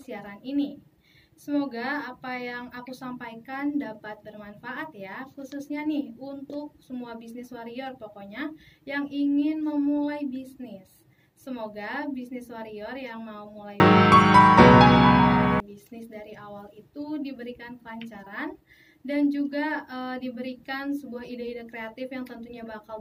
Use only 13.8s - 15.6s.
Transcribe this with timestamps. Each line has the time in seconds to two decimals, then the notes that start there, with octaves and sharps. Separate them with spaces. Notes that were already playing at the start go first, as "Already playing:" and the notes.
Already playing: G#2 D#3 F#3 E6
14.12 C#6
14.34 B5
14.57 C#2 B2 F#3 B3 A#5
14.81 G#5
15.04 B5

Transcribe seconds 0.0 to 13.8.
siaran ini. Semoga apa yang aku sampaikan dapat bermanfaat ya, khususnya nih untuk semua bisnis warrior pokoknya yang ingin memulai bisnis. Semoga bisnis warrior yang mau mulai